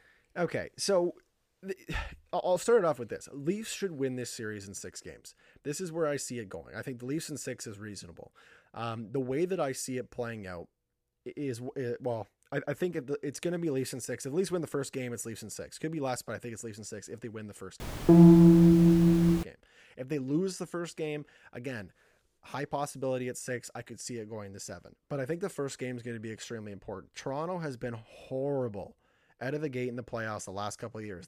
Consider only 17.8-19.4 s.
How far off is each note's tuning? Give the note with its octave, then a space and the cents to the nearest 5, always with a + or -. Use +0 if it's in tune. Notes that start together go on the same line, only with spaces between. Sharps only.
F3 -25 E4 +15